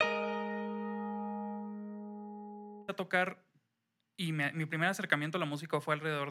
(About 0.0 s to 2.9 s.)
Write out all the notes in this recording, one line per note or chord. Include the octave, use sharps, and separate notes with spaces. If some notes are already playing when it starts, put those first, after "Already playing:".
G#3 A#4 D#5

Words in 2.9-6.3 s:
a tocar y me- mi primer acercamiento a la música fue alrededor